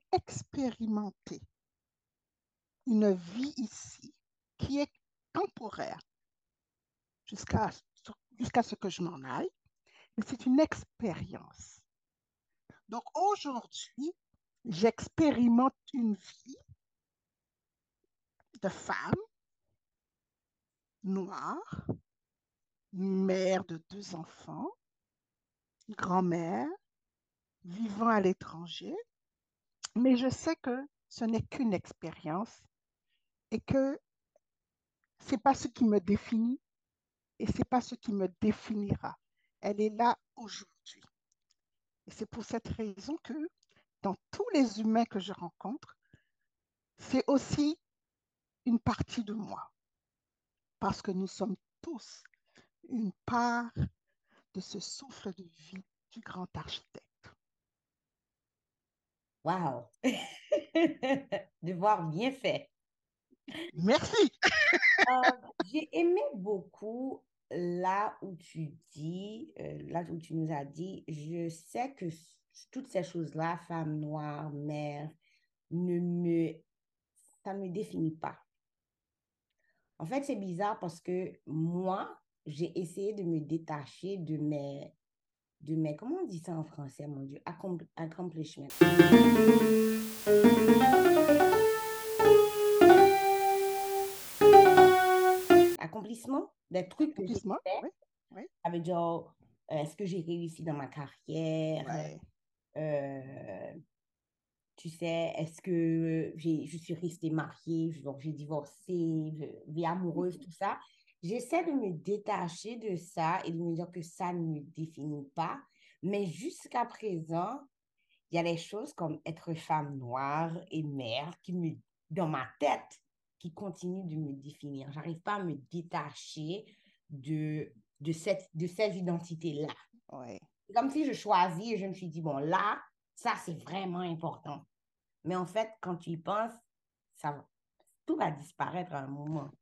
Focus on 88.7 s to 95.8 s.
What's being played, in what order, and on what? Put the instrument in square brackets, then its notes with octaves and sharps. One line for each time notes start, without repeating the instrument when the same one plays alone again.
[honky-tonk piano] F3
F3
A#3
A#3
A3
A#3
A3
G#3
A#3
A3
A#3
C4
F#4
F4
D#4
D4
F#4
A4
A4
G#4
F4
F#4
G4
G#4
G4
F#4
F#4
F4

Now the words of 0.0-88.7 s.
expérimenter une vie ici qui est temporaire jusqu'à ce que je m'en aille c'est une expérience. Donc aujourd'hui, j'expérimente une vie de femme noire, mère de deux enfants, grand-mère, vivant à l'étranger, mais je sais que ce n'est qu'une expérience et que ce n'est pas ce qui me définit et ce n'est pas ce qui me définira. Elle est là aujourd'hui. Et c'est pour cette raison que dans tous les humains que je rencontre, c'est aussi une partie de moi. Parce que nous sommes tous une part de ce souffle de vie du grand architecte. Wow! Devoir bien fait. Merci. Euh, j'ai aimé beaucoup là où tu dis, euh, là où tu nous as dit, je sais que toutes ces choses-là, femme noire, mère, ne me, ça ne me définit pas. En fait, c'est bizarre parce que moi, j'ai essayé de me détacher de mes, de mes, comment on dit ça en français, mon Dieu, accomplishment,